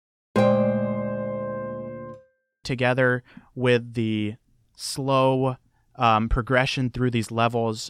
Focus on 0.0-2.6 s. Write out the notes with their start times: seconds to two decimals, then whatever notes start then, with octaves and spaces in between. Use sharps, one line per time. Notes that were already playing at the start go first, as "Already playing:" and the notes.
0.36 D2 A#2 G#3 C5 G5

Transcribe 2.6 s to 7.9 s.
together with the slow um, progression through these levels